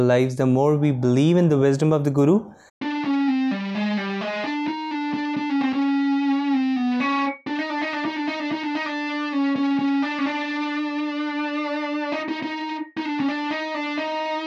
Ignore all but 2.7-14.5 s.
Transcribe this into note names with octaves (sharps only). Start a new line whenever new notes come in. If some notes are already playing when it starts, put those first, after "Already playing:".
D4
C#4
C4
G3
G#3
G3
G#3
D4
D#4
D4
D4
D4
C#4
C4
C#4
C4
B3
C#4
D4
D#4
D4
D#4
D4
D#4
D4
D#4
D4
D#4
D4
D#4
D4
C#4
C#4
C#4
D4
C#4
D4
D#4
D#4
D#4
D#4
D4
C#4
D4
D#4
D4
D#4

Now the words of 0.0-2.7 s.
lives, the more we believe in the wisdom of the Guru,